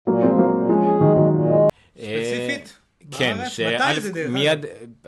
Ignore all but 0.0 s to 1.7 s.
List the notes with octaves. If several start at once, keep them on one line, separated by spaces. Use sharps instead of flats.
A#2 F#3 A#3
F3 G#3 C4
A#2 F#3 A#3
A#2
F3 G#3 C#4
G#4
D#3 F#3 G#3
A#2 D#3 F#3
A#2
G#3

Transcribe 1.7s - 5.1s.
ספציפית? כן, בארץ? שא' מתי זה דרך? מיד